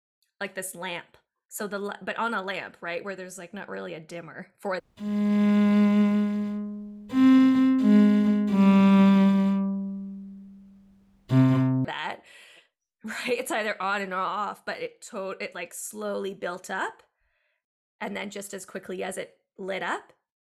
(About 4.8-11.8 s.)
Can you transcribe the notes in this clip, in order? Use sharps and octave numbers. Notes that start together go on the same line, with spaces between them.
G#3
C4
G#3
G3
C3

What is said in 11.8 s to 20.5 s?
that right it's either on and off but it to- it like slowly built up and then just as quickly as it lit up